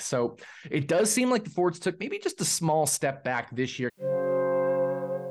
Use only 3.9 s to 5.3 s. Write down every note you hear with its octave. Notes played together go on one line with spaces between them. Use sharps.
C#3 F#3 C5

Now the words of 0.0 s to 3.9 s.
So it does seem like the Fords took maybe just a small step back this year